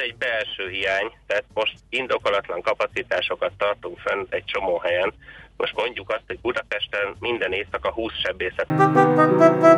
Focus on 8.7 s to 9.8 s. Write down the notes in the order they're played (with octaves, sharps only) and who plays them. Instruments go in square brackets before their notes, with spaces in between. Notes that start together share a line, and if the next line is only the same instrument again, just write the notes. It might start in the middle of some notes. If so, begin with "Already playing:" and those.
Already playing: [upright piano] C3 D#3
[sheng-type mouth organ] G4
[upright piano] B3 [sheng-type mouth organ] G4
[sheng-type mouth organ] D#4
[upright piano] F#3
[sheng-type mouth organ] E4
E4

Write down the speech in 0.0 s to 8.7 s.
egy belső hiány, tehát most indokolatlan kapacitásokat tartunk fenn egy csomó helyen. Most mondjuk azt, hogy Budapesten minden éjszaka 20 sebészet